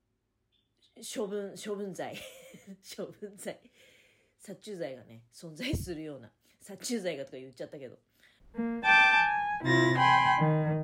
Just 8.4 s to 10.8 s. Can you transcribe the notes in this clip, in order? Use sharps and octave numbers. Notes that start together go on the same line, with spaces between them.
A#3
G5 A5 D6 G6
G#5
C3 E4 F4 A6 A#6
G5 G#5 B5 C6
D#3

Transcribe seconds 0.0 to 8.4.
処分処分剤処分剤殺虫剤がね存在するような殺虫剤がとか言っちゃったけど。